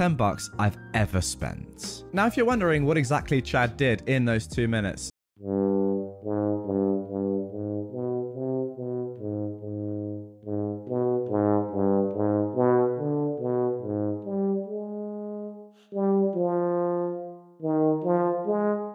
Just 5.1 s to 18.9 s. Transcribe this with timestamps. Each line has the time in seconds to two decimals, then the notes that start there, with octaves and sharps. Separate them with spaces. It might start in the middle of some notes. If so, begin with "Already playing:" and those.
5.39 G2
6.24 G#2
6.65 G2
7.08 G2
7.51 G#2
7.92 B2
8.34 C3
8.76 B2
9.18 G#2
9.61 G#2
10.45 G#2
10.87 B2
11.29 G#2
11.71 G2
12.14 G#2
12.55 B2
12.99 D3
13.40 B2
13.82 G#2
14.25 G3
14.66 G#3
15.93 G3
16.35 F3
17.62 D#3
18.04 F3
18.46 G#3